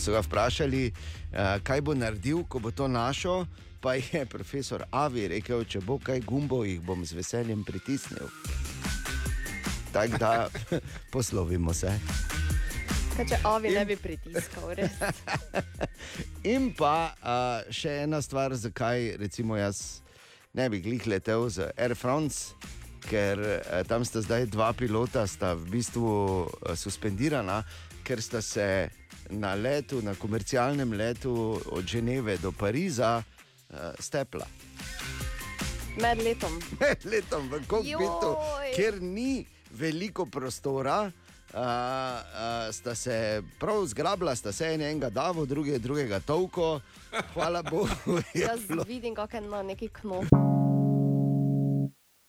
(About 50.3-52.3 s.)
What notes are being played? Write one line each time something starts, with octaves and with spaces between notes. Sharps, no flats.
C#3 F#3 G#3